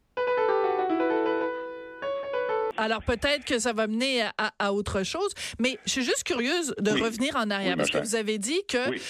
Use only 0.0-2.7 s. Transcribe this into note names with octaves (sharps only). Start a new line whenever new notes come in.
B4
B4
A4
G4
F#4
F#4
E4
B4
A4
B4
B4
C#5
C#5
B4
A4